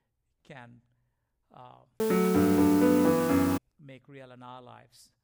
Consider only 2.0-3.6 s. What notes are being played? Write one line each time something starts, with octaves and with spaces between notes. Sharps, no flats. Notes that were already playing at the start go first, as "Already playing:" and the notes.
Already playing: A3
F#3
G2
G2
B3
E3
F#2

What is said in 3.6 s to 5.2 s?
make real in our lives.